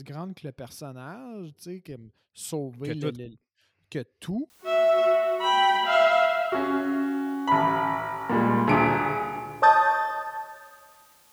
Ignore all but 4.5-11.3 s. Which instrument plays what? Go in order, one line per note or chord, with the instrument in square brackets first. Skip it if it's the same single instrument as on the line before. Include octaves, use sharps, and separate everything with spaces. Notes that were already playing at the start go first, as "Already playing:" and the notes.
[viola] F#4 E5
F#4
G5 B5
E5 F5
[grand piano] C#4 F#4
[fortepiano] A1 B5
[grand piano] A#2 G3 G#3
[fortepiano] D2 A#2 [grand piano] G#4 D7
[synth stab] C#5 D#5 A5 D#6 G6 A6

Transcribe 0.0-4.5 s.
grande que le personnage, tu sais, comme sauver Que le- tout. le- que tout,